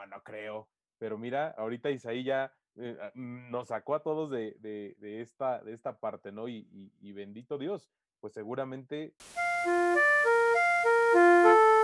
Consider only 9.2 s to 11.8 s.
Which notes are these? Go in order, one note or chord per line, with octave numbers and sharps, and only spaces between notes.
F5
F4
D5
A#4
F5
A#4
F4
A4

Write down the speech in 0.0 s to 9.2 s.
no creo, pero mira, ahorita Isaí ya nos sacó a todos de, esta, de esta parte, ¿no? y bendito Dios, pues seguramente